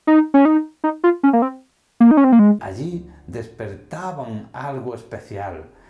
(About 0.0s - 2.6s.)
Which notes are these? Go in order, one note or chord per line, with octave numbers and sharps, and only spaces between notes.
D#4
C#4
D#4
D#4
F4
C#4
A#3
C4
A#3
D#4
C#4
C4
A#3
G#3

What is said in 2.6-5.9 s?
allí despertaban algo especial,